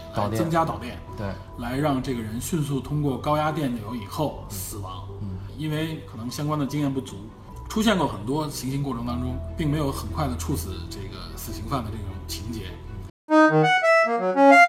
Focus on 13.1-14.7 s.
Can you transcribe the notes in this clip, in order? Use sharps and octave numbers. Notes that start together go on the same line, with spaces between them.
D#4
D#3
F#5
E5
A#3
F#3
C#4
F5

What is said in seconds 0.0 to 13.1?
来增加导电。对，来让这个人迅速通过高压电流以后死亡。嗯，因为可能相关的经验不足，出现过很多行刑过程当中，并没有很快的处死这个死刑犯的这种情节。